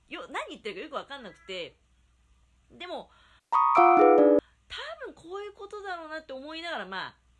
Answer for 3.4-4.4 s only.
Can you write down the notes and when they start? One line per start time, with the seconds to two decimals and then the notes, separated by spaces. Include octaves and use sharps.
3.52 A#5 B5 C#6 D#6
3.75 F4 F5 F#5 D6 E6 D7
3.97 D#4 G#4 B4
4.18 D4 D5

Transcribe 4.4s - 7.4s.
多分こういうことだろうなって思いながら、まあ、